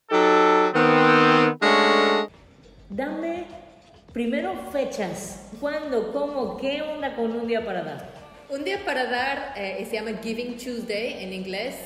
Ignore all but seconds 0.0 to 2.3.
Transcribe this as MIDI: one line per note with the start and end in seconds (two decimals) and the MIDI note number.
0.11 0.68 54
0.11 0.68 63
0.11 0.68 67
0.11 0.68 69
0.75 1.48 51
0.75 1.48 59
0.75 1.48 60
1.63 2.21 56
1.63 2.21 57
1.63 2.21 61
1.63 2.21 62
1.63 2.21 66
1.63 2.21 69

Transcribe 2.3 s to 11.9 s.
Dame primero fechas. ¿Cuándo? ¿Cómo? ¿Qué onda con un día para dar? Un día para dar eh, se llama Giving Tuesday en inglés.